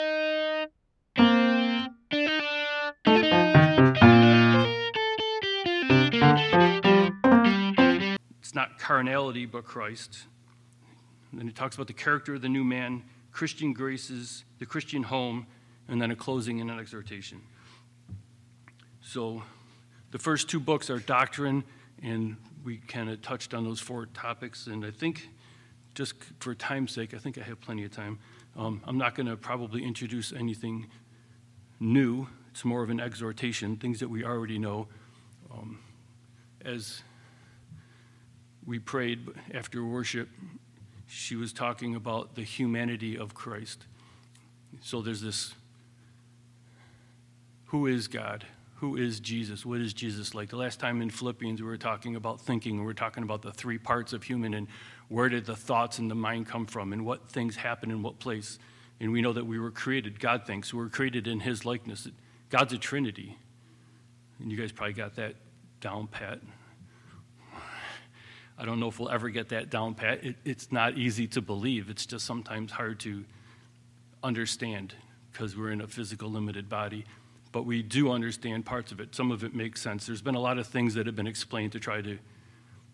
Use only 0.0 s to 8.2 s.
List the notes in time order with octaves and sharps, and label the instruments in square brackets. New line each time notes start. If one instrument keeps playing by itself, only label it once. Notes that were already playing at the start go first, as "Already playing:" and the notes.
Already playing: [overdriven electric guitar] D#4
[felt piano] A#3 [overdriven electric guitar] C4
[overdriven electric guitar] D4
D#4
D4
[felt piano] A3 [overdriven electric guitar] D#4
[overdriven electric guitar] F4
D#4
[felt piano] F3
D#3
C3
[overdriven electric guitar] D#4
[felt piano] A#2 [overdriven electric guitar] F4
[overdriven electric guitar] C4
D4
D#4
C5
A#4
A4
A4
G4
F4
C4
[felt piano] C3 [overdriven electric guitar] D4
[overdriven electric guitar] A#3
[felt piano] D3
[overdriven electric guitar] A3
[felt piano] F3
[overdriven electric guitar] G3
[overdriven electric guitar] F3 [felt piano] G3
[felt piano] C4
A#3
[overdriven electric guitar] G3
[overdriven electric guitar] F3 [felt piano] C4
[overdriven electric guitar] G3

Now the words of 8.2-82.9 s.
it's not carnality but christ and then he talks about the character of the new man Christian graces, the Christian home, and then a closing and an exhortation. So the first two books are doctrine, and we kind of touched on those four topics. And I think, just for time's sake, I think I have plenty of time. Um, I'm not going to probably introduce anything new. It's more of an exhortation, things that we already know. Um, as we prayed after worship, she was talking about the humanity of Christ. So there's this who is God? Who is Jesus? What is Jesus like? The last time in Philippians, we were talking about thinking, we were talking about the three parts of human and where did the thoughts and the mind come from and what things happen in what place. And we know that we were created, God thinks, we were created in His likeness. God's a Trinity. And you guys probably got that down pat. I don't know if we'll ever get that down pat. It, it's not easy to believe. It's just sometimes hard to understand because we're in a physical limited body. But we do understand parts of it. Some of it makes sense. There's been a lot of things that have been explained to try to